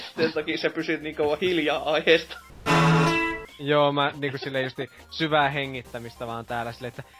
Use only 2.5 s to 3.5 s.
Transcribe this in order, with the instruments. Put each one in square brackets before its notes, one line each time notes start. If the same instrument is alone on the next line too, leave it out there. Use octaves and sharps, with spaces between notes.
[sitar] D#2 C#3 A3
E4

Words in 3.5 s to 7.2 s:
Joo, mä niinku silleen justi syvää hengittämistä vaan täällä silleen, että